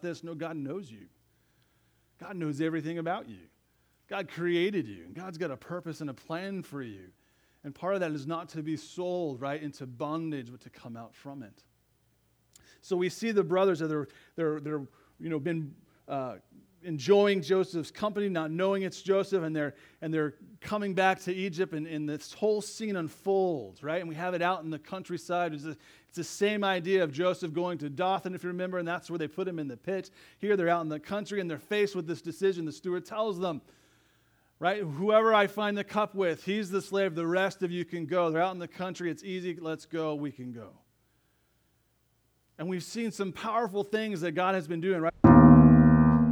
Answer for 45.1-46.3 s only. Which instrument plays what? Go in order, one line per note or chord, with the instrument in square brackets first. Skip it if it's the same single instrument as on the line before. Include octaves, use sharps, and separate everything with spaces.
[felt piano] D#2 [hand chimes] A#3 B3